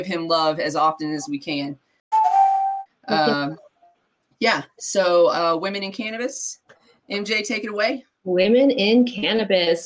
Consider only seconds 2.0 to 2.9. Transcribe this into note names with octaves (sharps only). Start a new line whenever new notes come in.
A5
F#5
G5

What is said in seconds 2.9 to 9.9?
Um, yeah. So, uh, women in cannabis. MJ, take it away. Women in Cannabis.